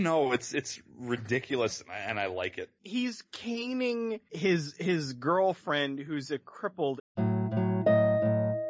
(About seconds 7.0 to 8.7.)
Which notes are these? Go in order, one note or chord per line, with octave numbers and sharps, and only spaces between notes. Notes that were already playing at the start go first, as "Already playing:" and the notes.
A2 F#3
A2
F#3
A2 F#3 D#5
A2 F#3